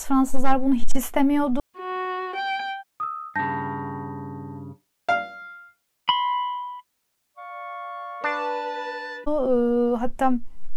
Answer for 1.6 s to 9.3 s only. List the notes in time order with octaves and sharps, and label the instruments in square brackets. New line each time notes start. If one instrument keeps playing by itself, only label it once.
[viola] F#4
G5
[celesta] D#6 E6
[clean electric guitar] G2 C#3 [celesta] A5 G6 A#6
[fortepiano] F5
[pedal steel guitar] B5 C6
[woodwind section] D5 F5 C#6
[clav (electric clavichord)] D4 [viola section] B4 [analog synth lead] A5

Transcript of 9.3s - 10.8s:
E, hatta